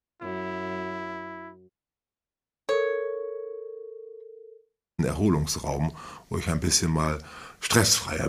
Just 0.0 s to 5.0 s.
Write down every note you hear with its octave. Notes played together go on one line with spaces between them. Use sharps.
F#2 E4
A4 A#4 C#5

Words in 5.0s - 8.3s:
ein Erholungsraum, wo ich ein bisschen mal stressfreier